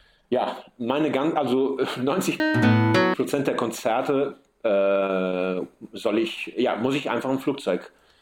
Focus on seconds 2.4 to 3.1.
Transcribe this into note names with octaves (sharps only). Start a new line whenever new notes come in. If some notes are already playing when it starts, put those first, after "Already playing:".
Already playing: D#4
B2
A2 B3
F#3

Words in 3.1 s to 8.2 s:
Prozent der Konzerte äh, soll ich, ja, muss ich einfach ein Flugzeug